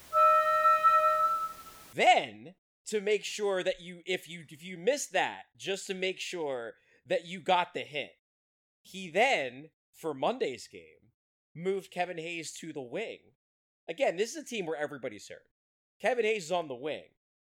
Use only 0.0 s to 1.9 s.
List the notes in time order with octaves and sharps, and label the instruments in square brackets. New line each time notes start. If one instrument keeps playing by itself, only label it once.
[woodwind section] D#5 E6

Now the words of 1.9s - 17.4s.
Then, to make sure that you if you if you missed that, just to make sure that you got the hint, he then, for Monday's game, moved Kevin Hayes to the wing. Again, this is a team where everybody's hurt. Kevin Hayes is on the wing.